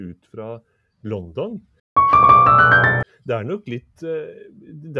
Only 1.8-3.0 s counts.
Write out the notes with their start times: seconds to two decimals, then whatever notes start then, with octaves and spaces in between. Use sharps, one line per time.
1.96 C#6
2.13 D6
2.23 C#6
2.29 D6
2.46 E6
2.58 F#6
2.72 G6
2.84 A6